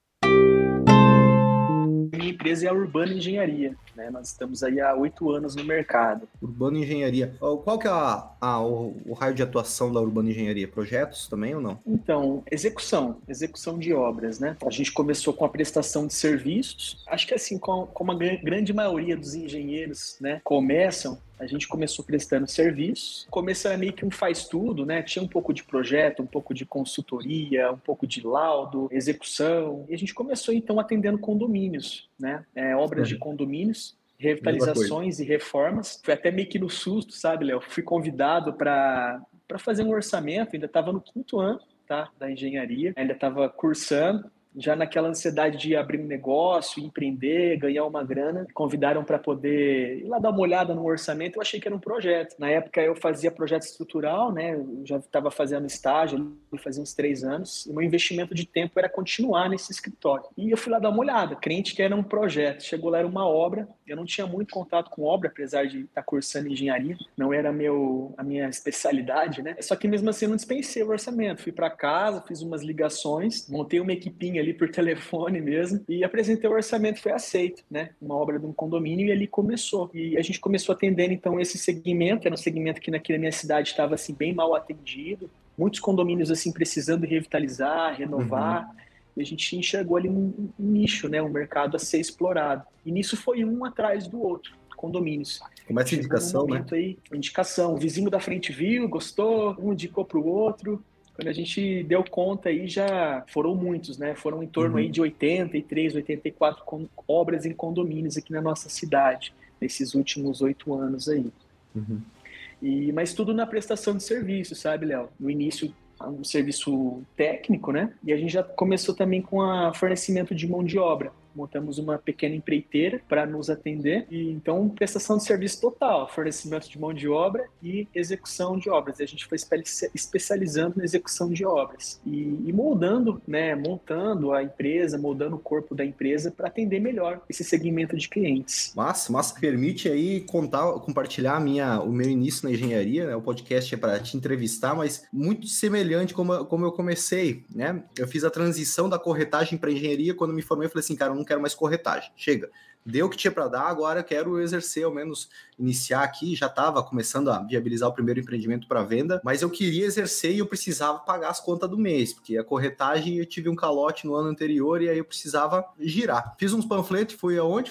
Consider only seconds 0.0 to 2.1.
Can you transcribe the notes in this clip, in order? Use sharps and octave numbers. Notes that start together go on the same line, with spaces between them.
C2 G4
C3 G#3 A4 C5
D#3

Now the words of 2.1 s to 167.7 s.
minha empresa é a Urbana Engenharia. Né? Nós estamos aí há oito anos no mercado. Urbana Engenharia. Qual que é a, a o, o, raio de atuação da Urbana Engenharia? Projetos também ou não? Então, execução. Execução de obras, né? A gente começou com a prestação de serviços. Acho que assim, como, como a grande maioria dos engenheiros né, começam, a gente começou prestando serviços. Começo era meio que um faz tudo, né? Tinha um pouco de projeto, um pouco de consultoria, um pouco de laudo, execução. E a gente começou então atendendo condomínios, né? É, obras uhum. de condomínios revitalizações e reformas. Foi até meio que no susto, sabe, Léo? Fui convidado para fazer um orçamento, ainda estava no quinto ano tá, da engenharia, ainda estava cursando já naquela ansiedade de abrir um negócio, empreender, ganhar uma grana, convidaram para poder ir lá dar uma olhada no orçamento. Eu achei que era um projeto. Na época eu fazia projeto estrutural, né? Eu já estava fazendo estágio, fazia uns três anos, e meu investimento de tempo era continuar nesse escritório. E eu fui lá dar uma olhada, crente que era um projeto. Chegou lá, era uma obra. Eu não tinha muito contato com obra, apesar de estar cursando engenharia, não era meu, a minha especialidade, né? Só que mesmo assim eu não dispensei o orçamento. Fui para casa, fiz umas ligações, montei uma equipinha ali por telefone mesmo e apresentei o orçamento, foi aceito, né? Uma obra de um condomínio e ali começou. E a gente começou atendendo então esse segmento, era um segmento que naquela minha cidade estava assim bem mal atendido, muitos condomínios assim precisando revitalizar, renovar. Uhum. E a gente enxergou ali um, um nicho, né, um mercado a ser explorado. E nisso foi um atrás do outro condomínios. Começa a indicação, um né? Aí, indicação. O vizinho da frente viu, gostou, um indicou para o outro. Quando a gente deu conta aí, já foram muitos, né? Foram em torno uhum. aí de 83, 84 obras em condomínios aqui na nossa cidade, nesses últimos oito anos aí. Uhum. E, mas tudo na prestação de serviço, sabe, Léo? No início, um serviço técnico, né? E a gente já começou também com o fornecimento de mão de obra montamos uma pequena empreiteira para nos atender e então prestação de serviço total, fornecimento de mão de obra e execução de obras. E a gente foi especializando na execução de obras e, e moldando, né, montando a empresa, moldando o corpo da empresa para atender melhor esse segmento de clientes. Massa, massa. Permite aí contar, compartilhar minha, o meu início na engenharia, né? O podcast é para te entrevistar, mas muito semelhante como, como eu comecei, né? Eu fiz a transição da corretagem para engenharia quando me formei, falei assim, cara, não quero mais corretagem. Chega. Deu o que tinha para dar, agora quero exercer, ao menos iniciar aqui. Já estava começando a viabilizar o primeiro empreendimento para venda, mas eu queria exercer e eu precisava pagar as contas do mês, porque a corretagem eu tive um calote no ano anterior e aí eu precisava girar. Fiz uns panfletos, fui aonde?